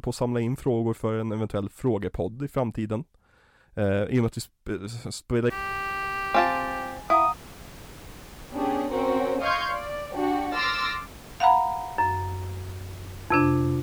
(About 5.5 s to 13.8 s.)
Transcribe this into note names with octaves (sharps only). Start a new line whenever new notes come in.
G4
C4 F4 G#5 A5 A6
E4 F5 F#5 A#5 D#6
B3 C#4 D4 G4 G#4
C4 C#4 F#4 A#4 C5 G5
D#5 F5 C6 C#6 G6 G#6
D5
D4 F#4 G4
C6 D6 E6 F6 A6 A#6
F5 F#5 A#5 B5
F#2
F2 C3 D4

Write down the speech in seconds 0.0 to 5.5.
på att samla in frågor för en eventuell frågepodd i framtiden. Eh, I och med att vi sp- spelar